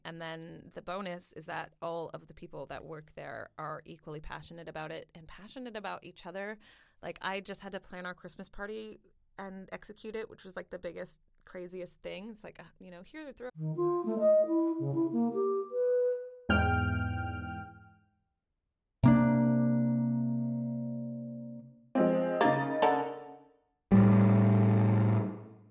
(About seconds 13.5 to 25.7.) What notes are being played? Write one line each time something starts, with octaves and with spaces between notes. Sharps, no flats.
D#3
F4
A3
D#5
E4
C#3
E4
A#3
G4
B4
E2 G#2 G5 F6
C3 A#3 D4
F3 G#3 C4
C#3 A#3 D#4 A6
D3 A4 A#4
A2 G3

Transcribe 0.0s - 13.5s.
And then the bonus is that all of the people that work there are equally passionate about it and passionate about each other. Like I just had to plan our Christmas party and execute it, which was like the biggest craziest things like you know here throw